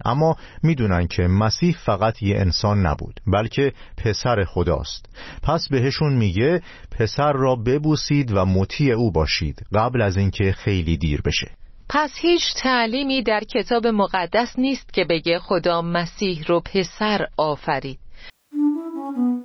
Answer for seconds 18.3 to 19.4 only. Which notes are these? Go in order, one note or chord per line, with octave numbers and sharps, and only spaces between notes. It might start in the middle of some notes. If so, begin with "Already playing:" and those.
D4
E4
C#4
B3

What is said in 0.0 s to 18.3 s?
اما می‌دونن که مسیح فقط یه انسان نبود بلکه پسر خداست. پس بهشون میگه پسر را ببوسید و مطیع او باشید قبل از اینکه خیلی دیر بشه. پس هیچ تعلیمی در کتاب مقدس نیست که بگه خدا مسیح رو پسر آفرید.